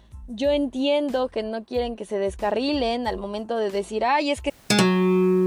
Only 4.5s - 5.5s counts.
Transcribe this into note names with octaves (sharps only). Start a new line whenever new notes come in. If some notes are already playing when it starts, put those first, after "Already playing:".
G#3
F#3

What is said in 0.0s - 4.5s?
yo entiendo que no quieren que se descarrilen al momento de decir, ay, es que